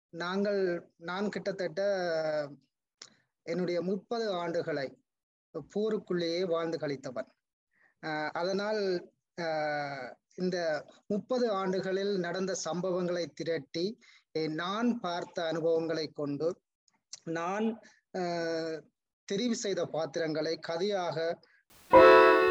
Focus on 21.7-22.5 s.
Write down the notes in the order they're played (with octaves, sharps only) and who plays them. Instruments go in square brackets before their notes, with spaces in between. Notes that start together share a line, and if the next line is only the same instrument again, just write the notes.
[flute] E4 [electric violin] F#4 A4 [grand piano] C5 B5